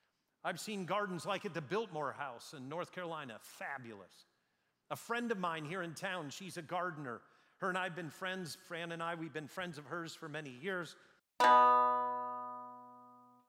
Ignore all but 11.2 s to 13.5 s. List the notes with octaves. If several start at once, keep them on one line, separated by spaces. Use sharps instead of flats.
B2 B3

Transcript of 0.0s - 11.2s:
I've seen gardens like at the Biltmore House in North Carolina, fabulous. A friend of mine here in town, she's a gardener. Her and I have been friends, Fran and I, we've been friends of hers for many years.